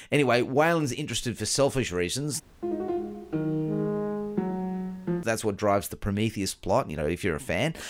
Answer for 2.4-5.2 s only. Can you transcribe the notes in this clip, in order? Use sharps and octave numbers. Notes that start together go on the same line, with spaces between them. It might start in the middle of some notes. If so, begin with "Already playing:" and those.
G#3 F4
D#4
F#4
F4
G#3
D#3 F#3
G#3
F#3
F3